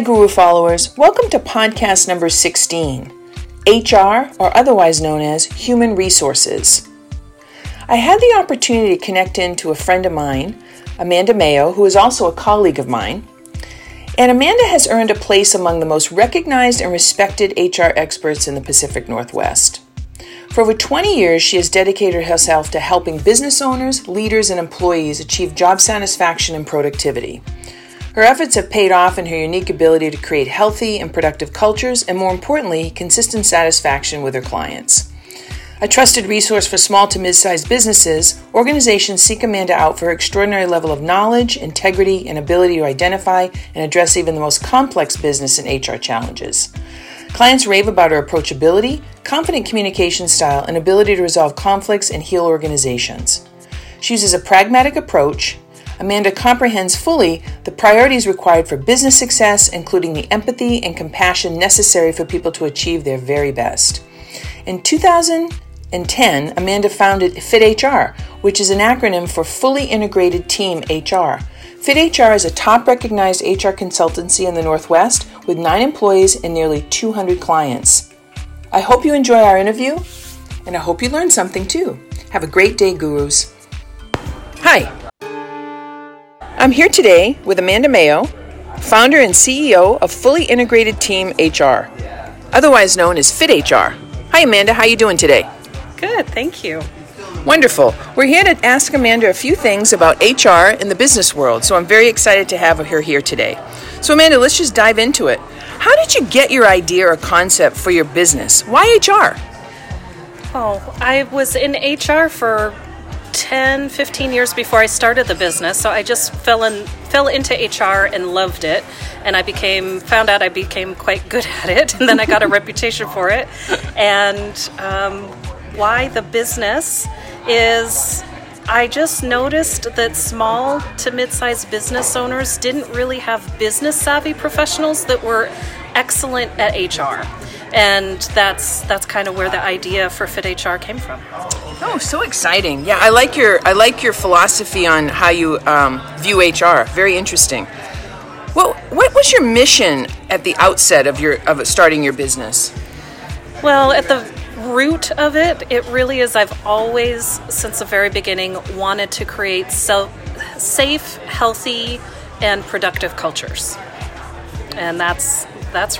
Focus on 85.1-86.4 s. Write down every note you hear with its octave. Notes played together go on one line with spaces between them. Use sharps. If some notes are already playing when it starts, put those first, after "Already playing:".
D3 D4 G#4 A4 G#5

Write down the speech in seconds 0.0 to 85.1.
Guru followers. Welcome to podcast number 16 HR, or otherwise known as Human Resources. I had the opportunity to connect in to a friend of mine, Amanda Mayo, who is also a colleague of mine. And Amanda has earned a place among the most recognized and respected HR experts in the Pacific Northwest. For over 20 years, she has dedicated herself to helping business owners, leaders, and employees achieve job satisfaction and productivity. Her efforts have paid off in her unique ability to create healthy and productive cultures, and more importantly, consistent satisfaction with her clients. A trusted resource for small to mid sized businesses, organizations seek Amanda out for her extraordinary level of knowledge, integrity, and ability to identify and address even the most complex business and HR challenges. Clients rave about her approachability, confident communication style, and ability to resolve conflicts and heal organizations. She uses a pragmatic approach. Amanda comprehends fully the priorities required for business success, including the empathy and compassion necessary for people to achieve their very best. In 2010, Amanda founded FitHR, which is an acronym for Fully Integrated Team HR. FitHR is a top recognized HR consultancy in the Northwest with nine employees and nearly 200 clients. I hope you enjoy our interview, and I hope you learned something too. Have a great day, gurus. Hi,